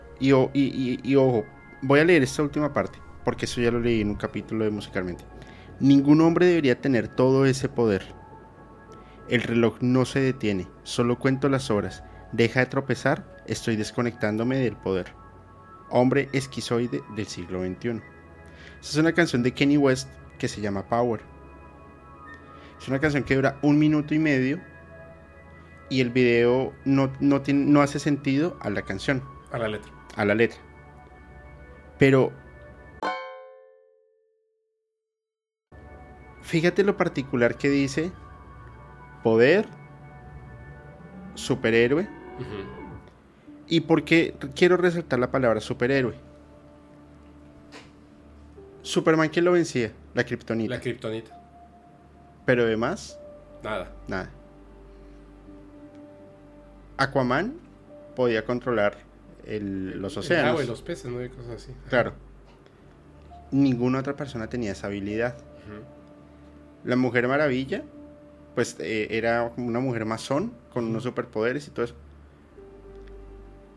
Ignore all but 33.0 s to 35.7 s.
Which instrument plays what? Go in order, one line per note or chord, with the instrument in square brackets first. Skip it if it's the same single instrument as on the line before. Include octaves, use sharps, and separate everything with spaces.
[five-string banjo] A4 C5 F#5